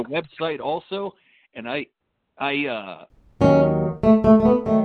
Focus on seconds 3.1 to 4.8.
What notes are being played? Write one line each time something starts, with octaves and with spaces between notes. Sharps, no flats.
D#2 D#3 F#3 C#4
A3
A3
A3
B3
D#3 F#3 A3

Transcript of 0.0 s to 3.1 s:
a website also, and I I uh